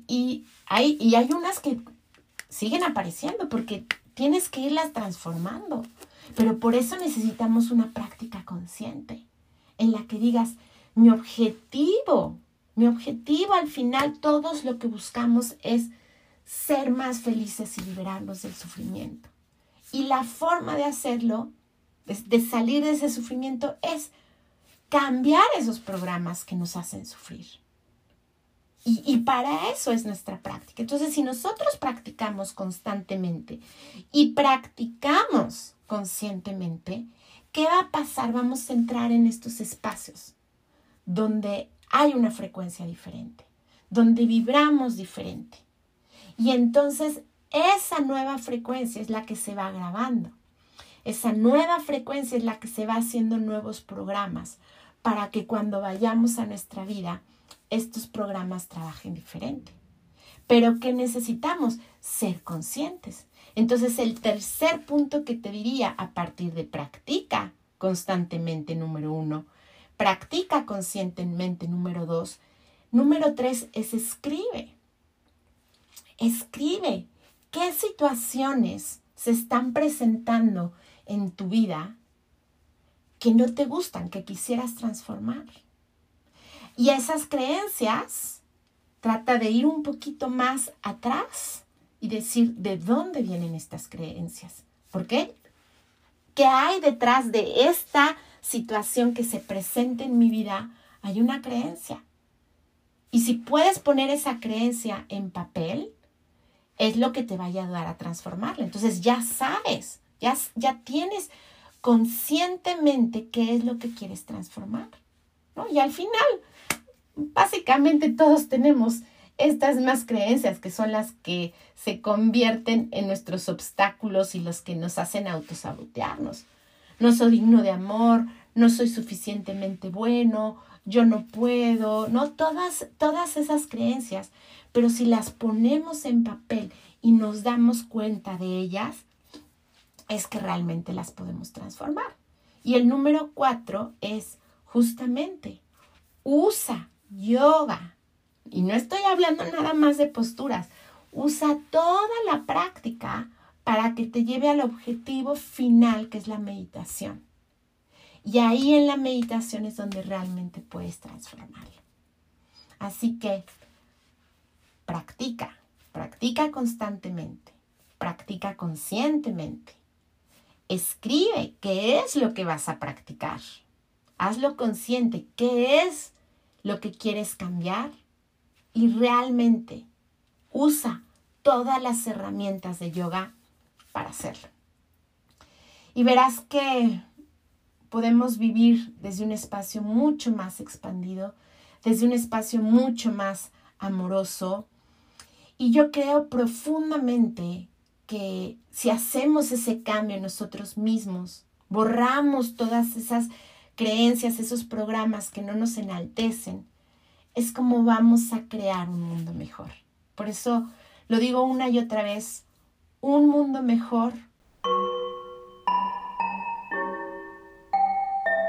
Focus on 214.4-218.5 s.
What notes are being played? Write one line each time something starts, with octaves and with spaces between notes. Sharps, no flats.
F#4 B4 C#6
B5
A#5
E4 G4 C#5
G5
E5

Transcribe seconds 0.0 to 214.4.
y, hay, y hay unas que siguen apareciendo porque tienes que irlas transformando. Pero por eso necesitamos una práctica consciente en la que digas, mi objetivo, mi objetivo al final, todos lo que buscamos es ser más felices y liberarnos del sufrimiento. Y la forma de hacerlo, de salir de ese sufrimiento, es cambiar esos programas que nos hacen sufrir. Y, para eso es nuestra práctica. Entonces, si nosotros practicamos constantemente y practicamos conscientemente, ¿qué va a pasar? Vamos a entrar en estos espacios donde hay una frecuencia diferente, donde vibramos diferente. Y entonces esa nueva frecuencia es la que se va grabando. Esa nueva frecuencia es la que se va haciendo nuevos programas para que cuando vayamos a nuestra vida estos programas trabajen diferente. Pero ¿qué necesitamos? Ser conscientes. Entonces el tercer punto que te diría a partir de practica constantemente, número uno, practica conscientemente, número dos, número tres es escribe. Escribe qué situaciones se están presentando en tu vida que no te gustan, que quisieras transformar. Y esas creencias, trata de ir un poquito más atrás y decir de dónde vienen estas creencias. ¿Por qué? ¿Qué hay detrás de esta situación que se presenta en mi vida? Hay una creencia. Y si puedes poner esa creencia en papel, es lo que te va a ayudar a transformarla. Entonces ya sabes, ya, ya tienes conscientemente qué es lo que quieres transformar. ¿no? Y al final, básicamente todos tenemos estas más creencias que son las que se convierten en nuestros obstáculos y los que nos hacen autosabotearnos. No soy digno de amor, no soy suficientemente bueno, yo no puedo, no todas todas esas creencias, pero si las ponemos en papel y nos damos cuenta de ellas, es que realmente las podemos transformar. Y el número cuatro es justamente, usa yoga. Y no estoy hablando nada más de posturas. Usa toda la práctica para que te lleve al objetivo final que es la meditación. Y ahí en la meditación es donde realmente puedes transformarlo. Así que practica, practica constantemente, practica conscientemente. Escribe qué es lo que vas a practicar. Hazlo consciente, qué es lo que quieres cambiar y realmente usa todas las herramientas de yoga para hacerlo. Y verás que podemos vivir desde un espacio mucho más expandido, desde un espacio mucho más amoroso. Y yo creo profundamente que si hacemos ese cambio nosotros mismos, borramos todas esas creencias, esos programas que no nos enaltecen, es como vamos a crear un mundo mejor. Por eso lo digo una y otra vez, un mundo mejor,